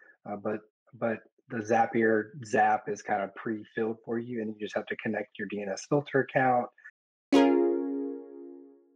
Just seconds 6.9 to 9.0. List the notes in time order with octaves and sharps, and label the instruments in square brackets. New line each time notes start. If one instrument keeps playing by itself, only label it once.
[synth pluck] C#4 F4 G#4 A#4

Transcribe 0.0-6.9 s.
Uh, but but the Zapier Zap is kind of pre-filled for you, and you just have to connect your DNSFilter account